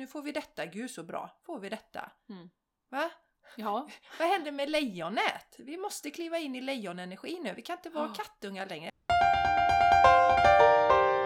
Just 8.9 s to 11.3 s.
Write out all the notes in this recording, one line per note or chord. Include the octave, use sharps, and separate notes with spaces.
F5
G5
F5
G5
F5
G5
F5
G5
C5 F5
G5
F5
D5 G5
A#4 D5
G4 C5